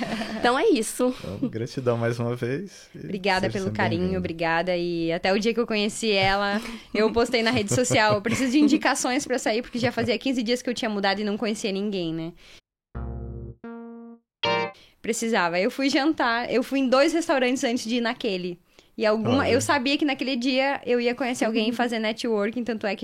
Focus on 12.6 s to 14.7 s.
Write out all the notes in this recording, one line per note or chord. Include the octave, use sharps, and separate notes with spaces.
C2 A#2
A#3
A2 F3 G#3 C4 A#4 C5 D5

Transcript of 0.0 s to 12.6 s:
Então é isso. Então, gratidão mais uma vez. Obrigada pelo carinho, obrigada. E até o dia que eu conheci ela, eu postei na rede social. Eu preciso de indicações para sair, porque já fazia 15 dias que eu tinha mudado e não conhecia ninguém, né?